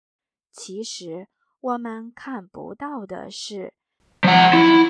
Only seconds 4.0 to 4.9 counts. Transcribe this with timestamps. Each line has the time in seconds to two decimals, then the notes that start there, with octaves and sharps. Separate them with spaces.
4.24 F3 F#5
4.53 E4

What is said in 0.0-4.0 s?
其实我们看不到的是，